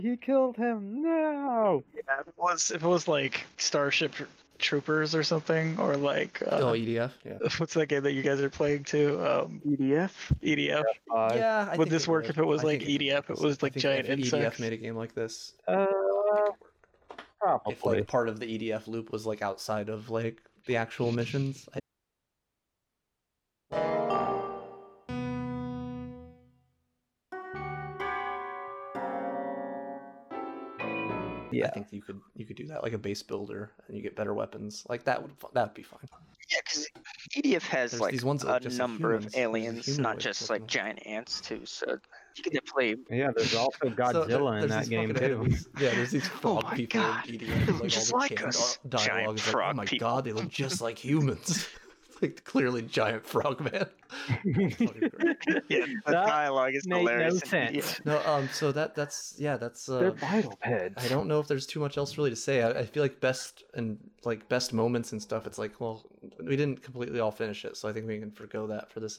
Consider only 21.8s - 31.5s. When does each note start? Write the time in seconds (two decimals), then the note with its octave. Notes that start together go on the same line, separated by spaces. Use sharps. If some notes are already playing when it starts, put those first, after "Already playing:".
23.72 D3 E3 G#3 A#3 D5 D#5 F5
24.10 B1 G4
25.09 D#1 E2 C3 B3
27.32 F#4
27.54 D2 G4 C#7
28.00 G4 C#5 F#5 B5 C6
28.95 C#3 G3 A#3 C4
30.31 C4 C#4 E4 F#4 G4 A4
30.80 A2 E3 A#3 C#4 B4 C5 D5 F#5
31.09 A#1 F#3 D#4 A4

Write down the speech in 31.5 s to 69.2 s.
I think you could you could do that like a base builder and you get better weapons. Like that would that would be fine. Yeah, because EDF has There's like these ones a just number of aliens, not just like giant ants too. So you can definitely. Yeah, there's also So, Godzilla there- in that game too. enemies- Yeah, there's these frog my people God. in EDF. Like Just all the like us, di- giant dialogue is like, frog oh my people." god, oh they look just like humans. like clearly giant frog man. Yeah, the That dialogue is Make no hilarious. sense. EDF. no, um, so that that's yeah, that's They're uh, vital peds. I don't know if there's too much else really to say. I, I feel like best and like best moments and stuff. It's like, well, we didn't completely all finish it, so I think we can forgo that for this